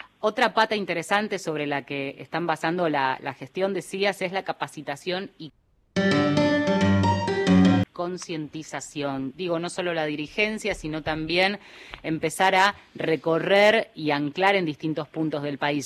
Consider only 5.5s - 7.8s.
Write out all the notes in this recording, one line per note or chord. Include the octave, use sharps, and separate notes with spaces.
G3
D3
D4
G3
G2
A#5
G4
F#2
G#2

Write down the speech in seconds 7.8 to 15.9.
concientización. Digo, no solo la dirigencia, sino también empezar a recorrer y anclar en distintos puntos del país.